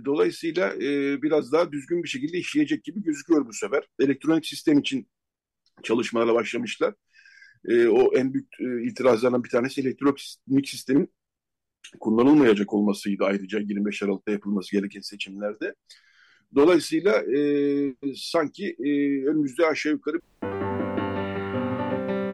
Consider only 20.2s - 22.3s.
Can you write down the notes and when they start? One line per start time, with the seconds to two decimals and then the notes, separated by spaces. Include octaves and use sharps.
20.42 G2 B4
20.51 G4
20.61 G2 D4
20.70 B3
20.79 G2 C4
20.97 G2
21.16 G3
21.35 G3
21.53 B2 C4
21.71 B2
21.78 D4
21.90 G3 C4
22.08 G3